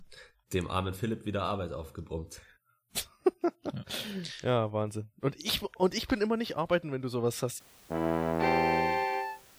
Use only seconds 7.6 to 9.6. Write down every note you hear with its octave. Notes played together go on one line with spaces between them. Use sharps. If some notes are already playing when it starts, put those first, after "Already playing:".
E2 E4
G4 C5 A5